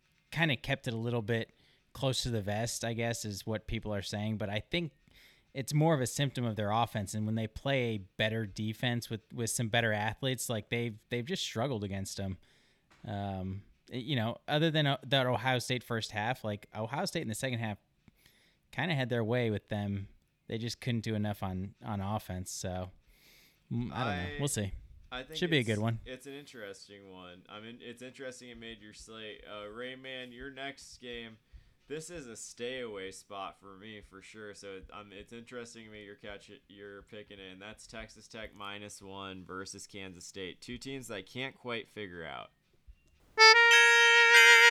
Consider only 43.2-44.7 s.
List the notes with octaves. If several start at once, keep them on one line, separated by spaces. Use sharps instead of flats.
A4
A#4
G#6 C#7 E7 G7
G6 C7 D#7 F#7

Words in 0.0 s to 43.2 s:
kind of kept it a little bit close to the vest. I guess is what people are saying, but I think it's more of a symptom of their offense. And when they play a better defense with with some better athletes, like they've they've just struggled against them. Um, you know, other than uh, that Ohio State first half, like Ohio State in the second half, kind of had their way with them. They just couldn't do enough on on offense. So mm, I don't know. We'll see. I think Should be a good one. It's an interesting one. I mean, it's interesting it made your slate. Uh, Rain Man, your next game, this is a stay away spot for me for sure. So um, it's interesting to me you're catch it, you're picking it, and that's Texas Tech minus one versus Kansas State. Two teams that I can't quite figure out.